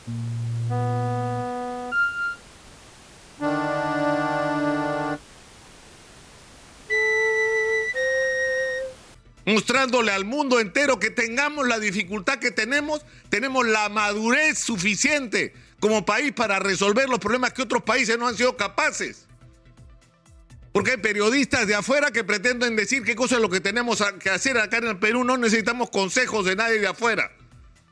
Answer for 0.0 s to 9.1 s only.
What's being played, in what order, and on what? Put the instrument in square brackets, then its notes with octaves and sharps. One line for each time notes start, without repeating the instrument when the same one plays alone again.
[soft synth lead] A#2
[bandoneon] B3
[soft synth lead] F6
[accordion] D3 D#3 D4
[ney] A4 [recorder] B6
[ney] C5 [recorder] A#6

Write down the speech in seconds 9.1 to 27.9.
mostrándole al mundo entero que tengamos la dificultad que tenemos, tenemos la madurez suficiente como país para resolver los problemas que otros países no han sido capaces. Porque hay periodistas de afuera que pretenden decir qué cosa es lo que tenemos que hacer acá en el Perú. No necesitamos consejos de nadie de afuera.